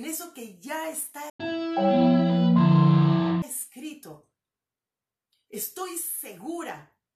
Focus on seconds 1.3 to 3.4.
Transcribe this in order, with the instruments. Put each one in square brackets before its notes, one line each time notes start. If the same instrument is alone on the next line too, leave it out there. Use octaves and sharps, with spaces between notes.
[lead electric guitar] E4
[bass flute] G3 [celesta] C#5 G5
[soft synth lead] F3 [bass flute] B3
[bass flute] A#3 [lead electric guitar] B4
[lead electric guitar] F2 E4 [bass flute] D3 [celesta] C6